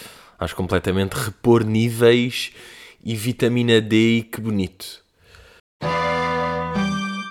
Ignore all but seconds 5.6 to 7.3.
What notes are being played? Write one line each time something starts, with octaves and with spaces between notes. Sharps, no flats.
E2 B3 D5 F5
G3 D6 G6